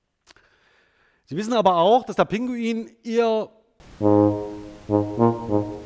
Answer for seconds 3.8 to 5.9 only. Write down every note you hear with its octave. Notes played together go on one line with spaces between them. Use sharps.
G#2
G#2
A#2
G#2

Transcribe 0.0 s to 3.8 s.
Sie wissen aber auch, dass der Pinguin eher